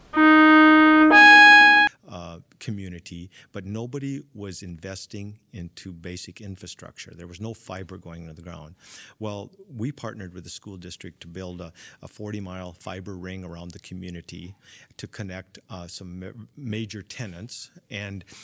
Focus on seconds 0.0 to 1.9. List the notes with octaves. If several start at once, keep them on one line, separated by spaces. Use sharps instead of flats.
D#4
G#5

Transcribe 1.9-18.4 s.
uh, community, but nobody was investing into basic infrastructure. There was no fiber going into the ground. Well, we partnered with the school district to build a, a 40 mile fiber ring around the community to connect uh, some ma- major tenants, and